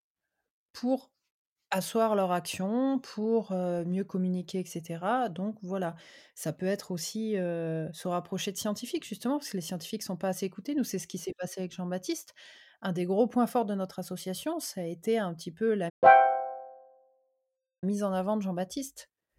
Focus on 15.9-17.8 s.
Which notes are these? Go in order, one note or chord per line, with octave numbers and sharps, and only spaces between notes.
C5 E5 F#5 G5